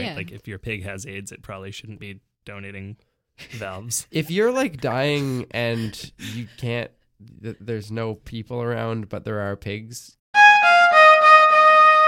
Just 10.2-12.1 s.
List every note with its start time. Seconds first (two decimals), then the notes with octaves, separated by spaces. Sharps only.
10.35 G#5
10.64 F5
10.93 D#5
11.23 D#5
11.52 D#5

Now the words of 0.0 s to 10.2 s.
Yeah. Like if your pig has AIDS, it probably shouldn't be donating valves. If you're like dying and you can't, th- there's no people around, but there are pigs.